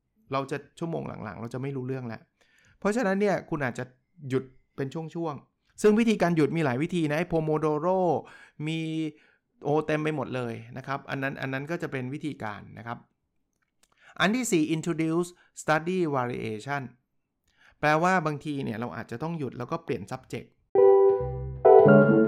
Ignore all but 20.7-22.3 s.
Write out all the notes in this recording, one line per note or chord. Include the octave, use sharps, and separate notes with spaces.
G4 B4
C2
G4 A4 B4 E5 F#5
D3 G#3 C#5 F6
A3 E4